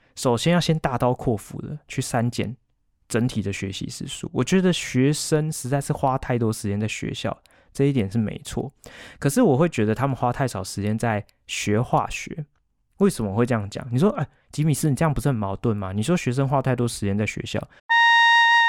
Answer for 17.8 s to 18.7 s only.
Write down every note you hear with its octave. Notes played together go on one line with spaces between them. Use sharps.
A#5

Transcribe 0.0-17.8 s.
首先要先大刀阔斧的去删减整体的学习时数，我觉得学生实在是花太多时间在学校，这一点是没错。可是我会觉得他们花太少时间在学化学，为什么会这样讲？你说，哎，吉米斯，你这样不是很矛盾吗？你说学生花太多时间在学校，